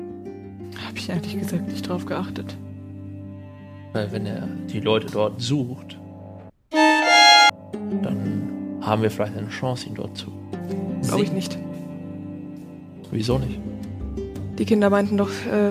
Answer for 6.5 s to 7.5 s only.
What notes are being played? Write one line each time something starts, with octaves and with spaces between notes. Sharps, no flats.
D#4 A5
F5 G#5